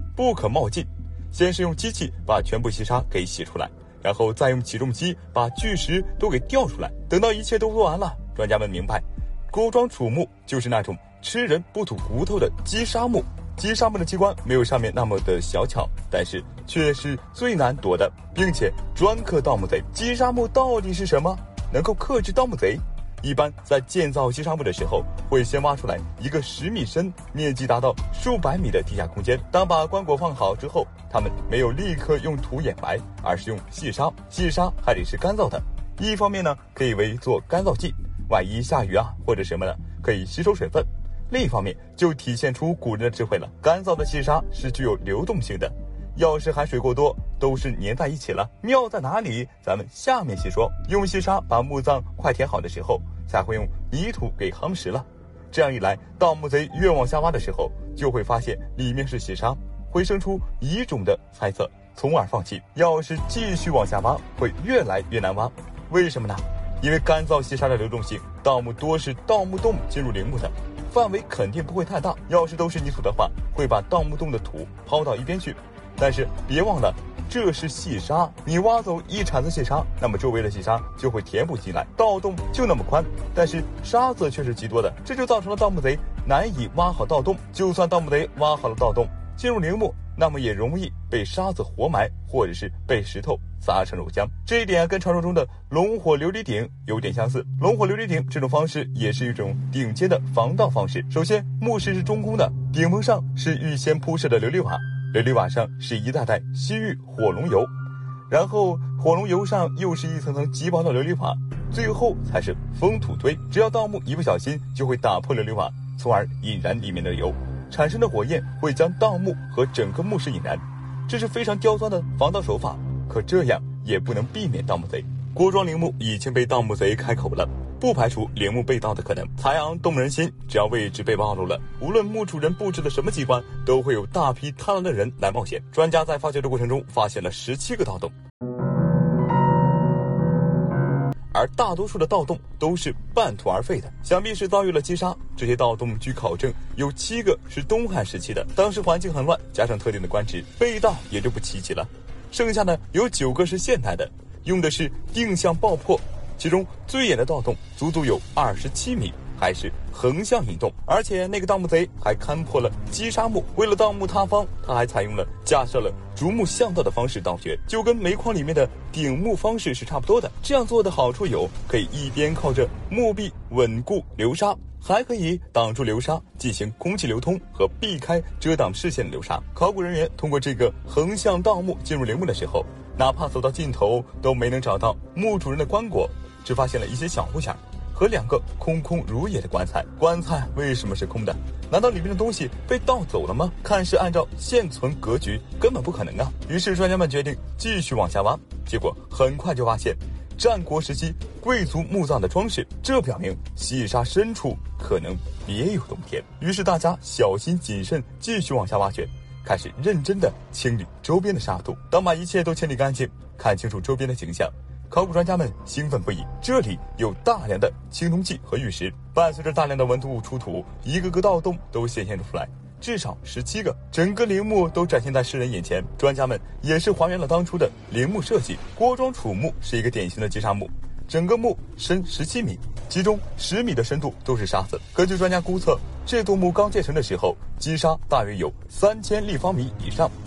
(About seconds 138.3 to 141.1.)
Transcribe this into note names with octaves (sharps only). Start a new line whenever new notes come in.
B2
F#1
E2
F#1
B2
B5
F#1 A#5
E2
F#1
B2
F#1
E2
F#1
B2
C#2
C#3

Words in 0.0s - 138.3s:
不可冒进，先是用机器把全部细沙给洗出来，然后再用起重机把巨石都给吊出来。等到一切都做完了，专家们明白，郭庄楚墓就是那种吃人不吐骨头的积沙墓。击沙墓的机关没有上面那么的小巧，但是却是最难躲的，并且专克盗墓贼。击沙墓到底是什么？能够克制盗墓贼？一般在建造击沙墓的时候，会先挖出来一个十米深、面积达到数百米的地下空间。当把棺椁放好之后，他们没有立刻用土掩埋，而是用细沙。细沙还得是干燥的，一方面呢可以为做干燥剂，万一下雨啊或者什么的，可以吸收水分。另一方面就体现出古人的智慧了。干燥的细沙是具有流动性的，要是含水过多，都是粘在一起了。妙在哪里？咱们下面细说。用细沙把墓葬快填好的时候，才会用泥土给夯实了。这样一来，盗墓贼越往下挖的时候，就会发现里面是细沙，会生出一种的猜测，从而放弃。要是继续往下挖，会越来越难挖。为什么呢？因为干燥细沙的流动性，盗墓多是盗墓洞进入陵墓的，范围肯定不会太大。要是都是泥土的话，会把盗墓洞的土抛到一边去。但是别忘了，这是细沙，你挖走一铲子细沙，那么周围的细沙就会填补进来，盗洞就那么宽，但是沙子却是极多的，这就造成了盗墓贼难以挖好盗洞。就算盗墓贼挖好了盗洞，进入陵墓。那么也容易被沙子活埋，或者是被石头砸成肉浆。这一点跟传说中的龙火琉璃顶有点相似。龙火琉璃顶这种方式也是一种顶尖的防盗方式。首先，墓室是中空的，顶棚上是预先铺设的琉璃瓦，琉璃瓦上是一大袋西域火龙油，然后火龙油上又是一层层极薄的琉璃瓦，最后才是封土堆。只要盗墓一不小心，就会打破琉璃瓦，从而引燃里面的油。产生的火焰会将盗墓和整个墓室引燃，这是非常刁钻的防盗手法。可这样也不能避免盗墓贼。郭庄陵墓已经被盗墓贼开口了，不排除陵墓被盗的可能。残阳动人心，只要位置被暴露了，无论墓主人布置了什么机关，都会有大批贪婪的人来冒险。专家在发掘的过程中发现了十七个盗洞。